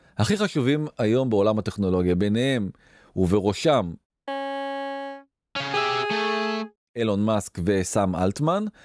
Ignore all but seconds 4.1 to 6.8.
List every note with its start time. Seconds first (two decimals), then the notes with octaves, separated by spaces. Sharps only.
4.28 C#4
5.56 C#3 C#4
5.74 G4 G#4 E5
6.11 A3